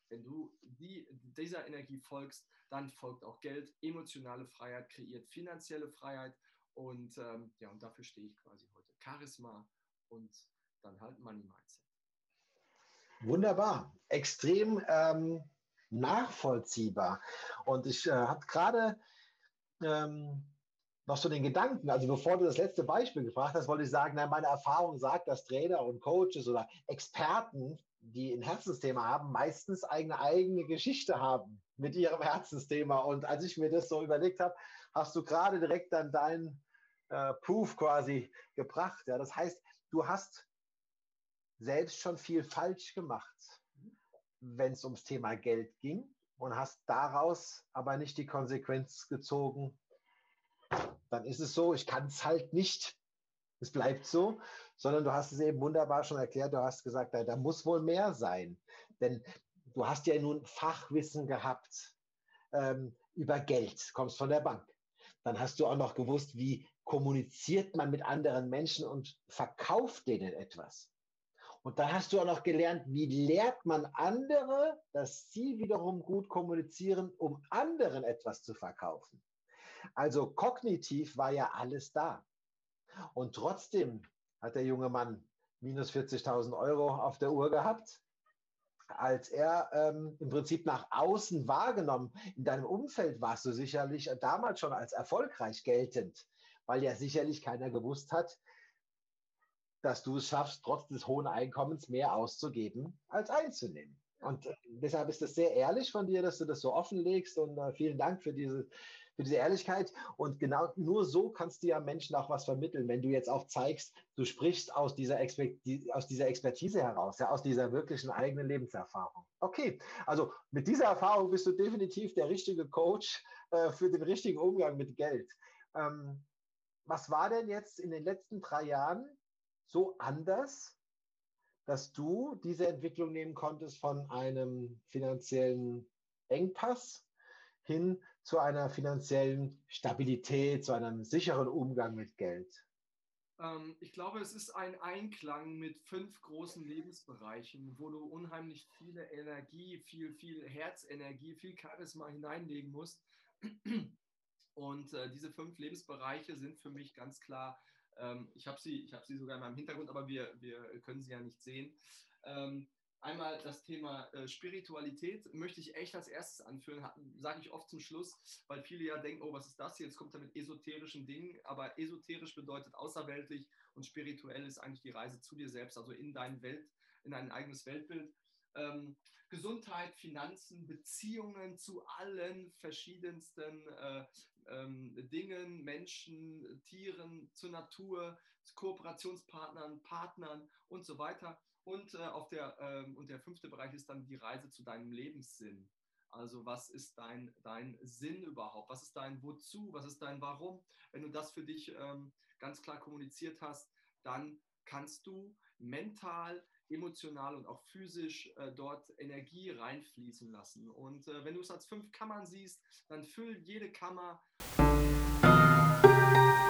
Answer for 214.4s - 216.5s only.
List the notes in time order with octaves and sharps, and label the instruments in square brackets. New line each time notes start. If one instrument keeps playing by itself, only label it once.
[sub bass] A1 [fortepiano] D3
[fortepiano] F2 B2 [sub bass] D#3 [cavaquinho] D#5 F5
[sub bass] C3 [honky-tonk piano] G4 [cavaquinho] A#5
[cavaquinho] A#5